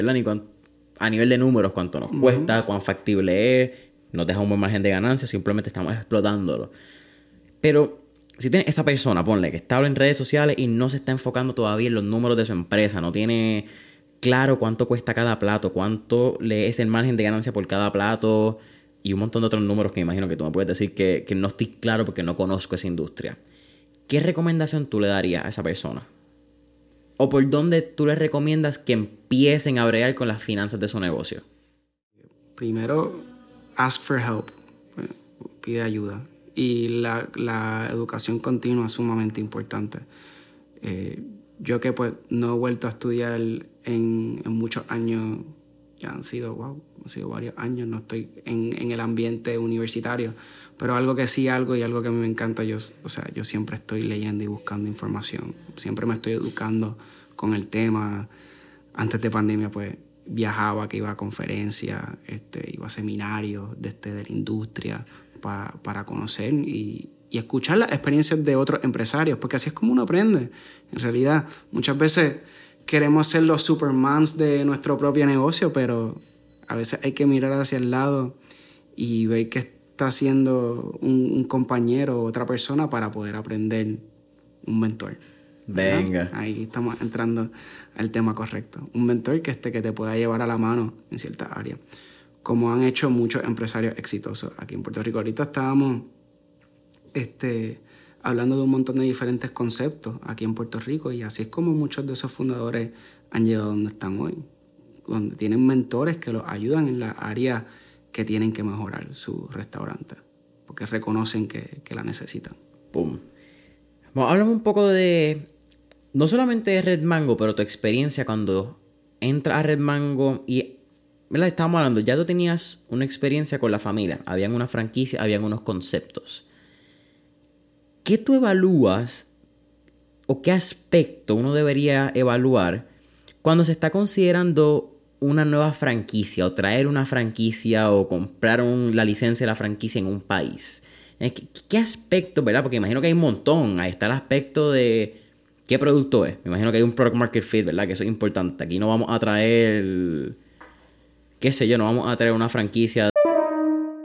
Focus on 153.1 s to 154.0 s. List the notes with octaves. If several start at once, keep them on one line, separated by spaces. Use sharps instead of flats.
D5
E4
D#4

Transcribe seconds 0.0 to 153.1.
¿verdad? ni a nivel de números, cuánto nos cuesta, cuán factible es, nos deja un buen margen de ganancia, simplemente estamos explotándolo. Pero si tienes esa persona, ponle, que está en redes sociales y no se está enfocando todavía en los números de su empresa, no tiene claro cuánto cuesta cada plato, cuánto le es el margen de ganancia por cada plato y un montón de otros números que imagino que tú me puedes decir que, no estoy claro porque no conozco esa industria. ¿Qué recomendación tú le darías a esa persona? ¿O por dónde tú le recomiendas que empiecen a bregar con las finanzas de su negocio? Primero, ask for help. Pide ayuda. Y la, educación continua es sumamente importante. Eh, yo que pues no he vuelto a estudiar en, muchos años, ya han sido, wow, han sido varios años, no estoy en, el ambiente universitario, pero algo que sí, algo y algo que a mí me encanta, yo, o sea, yo siempre estoy leyendo y buscando información, siempre me estoy educando con el tema. Antes de pandemia, pues viajaba, que iba a conferencias, este, iba a seminarios de, este, de la industria para conocer y, y escuchar las experiencias de otros empresarios, porque así es como uno aprende. En realidad, muchas veces queremos ser los supermans de nuestro propio negocio, pero a veces hay que mirar hacia el lado y ver qué está haciendo un, compañero o otra persona para poder aprender un mentor. Venga. Ahí estamos entrando al tema correcto. Un mentor que, este, que te pueda llevar a la mano en cierta área, como han hecho muchos empresarios exitosos aquí en Puerto Rico. Ahorita estábamos este, hablando de un montón de diferentes conceptos aquí en Puerto Rico y así es como muchos de esos fundadores han llegado donde están hoy, donde tienen mentores que los ayudan en la área que tienen que mejorar su restaurante, porque reconocen que, la necesitan. Boom. háblame un poco de, no solamente de Red Mango, pero tu experiencia cuando entras a Red Mango y ¿verdad? Estábamos hablando, ya tú tenías una experiencia con la familia, habían una franquicia, habían unos conceptos. ¿qué tú evalúas o qué aspecto uno debería evaluar cuando se está considerando una nueva franquicia o traer una franquicia o comprar la licencia de la franquicia en un país? Eh, ¿Qué, aspecto, verdad? Porque imagino que hay un montón. Ahí está el aspecto de qué producto es. Me imagino que hay un product market fit, ¿verdad? Que eso es importante. Aquí no vamos a traer, qué sé yo, no vamos a traer una franquicia